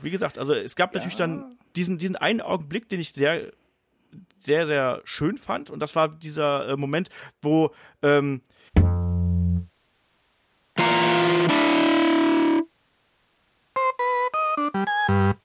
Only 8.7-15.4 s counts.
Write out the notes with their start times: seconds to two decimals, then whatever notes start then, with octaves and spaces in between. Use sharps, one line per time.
8.76 F2
10.78 E3 F4 F5 A#5
11.49 D4 E4
13.76 C5
13.99 B4
14.34 D#5
14.57 D4
14.74 G3
14.87 G#5
15.08 G2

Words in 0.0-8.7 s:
Wie gesagt, also es gab natürlich dann diesen, diesen einen Augenblick, den ich sehr, sehr, sehr schön fand. Und das war dieser äh, Moment, wo ähm,